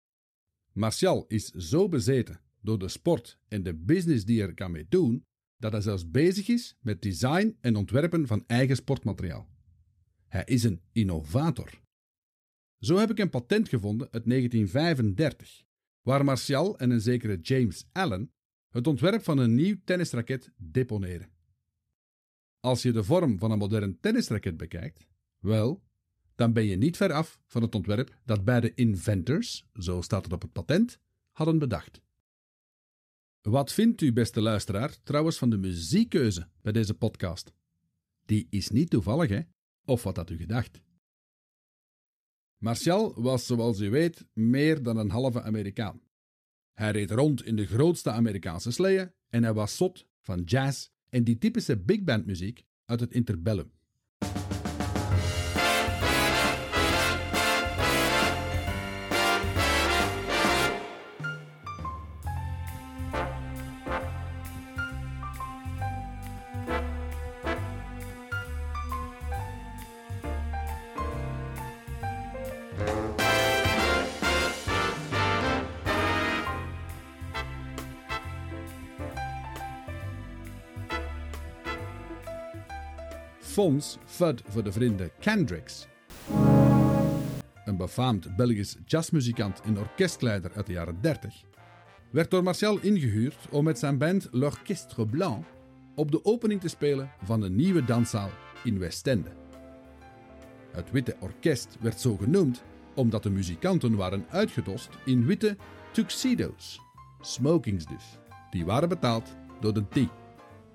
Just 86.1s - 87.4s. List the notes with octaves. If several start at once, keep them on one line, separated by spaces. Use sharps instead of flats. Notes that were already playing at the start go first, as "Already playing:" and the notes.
E2 C3 D#3 G#3 C#4